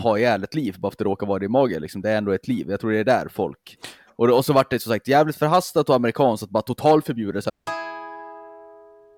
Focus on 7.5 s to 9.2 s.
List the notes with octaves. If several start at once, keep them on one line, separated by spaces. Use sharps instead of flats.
E4 G#4